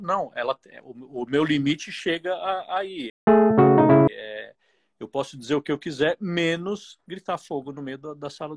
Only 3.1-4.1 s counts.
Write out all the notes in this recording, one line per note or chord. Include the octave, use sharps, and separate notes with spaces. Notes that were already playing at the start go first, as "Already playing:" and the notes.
A3 G#4
C#3 F#4
D#4
C#3 E4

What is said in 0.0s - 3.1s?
Não, ela, o, o meu limite chega a, aí.